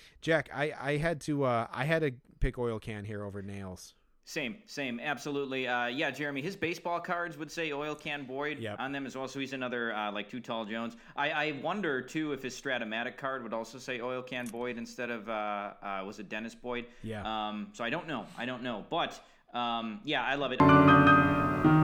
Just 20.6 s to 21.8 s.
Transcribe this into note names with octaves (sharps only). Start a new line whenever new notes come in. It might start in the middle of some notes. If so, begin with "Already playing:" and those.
Already playing: F#2 D3 A5 C6
D6 F#6
D#6 G6
D#6 G6
D#3